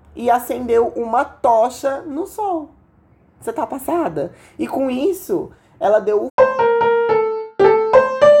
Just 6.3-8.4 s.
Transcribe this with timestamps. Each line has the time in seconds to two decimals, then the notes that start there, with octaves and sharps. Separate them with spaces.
6.38 C5
6.59 A#4
6.81 A#4
7.09 A4
7.59 G4
7.64 A4
7.93 C5
8.22 D5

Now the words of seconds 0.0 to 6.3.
e acendeu uma tocha no sol. Você tá passada? E com isso, ela deu o